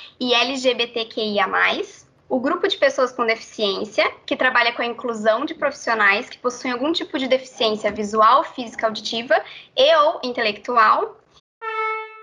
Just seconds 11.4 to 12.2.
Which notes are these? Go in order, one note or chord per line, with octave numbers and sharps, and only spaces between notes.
A4